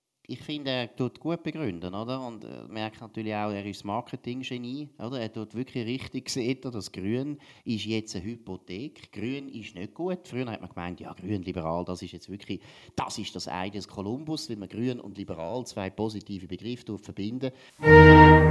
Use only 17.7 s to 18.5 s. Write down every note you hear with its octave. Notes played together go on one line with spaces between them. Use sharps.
E2 D#3 A#4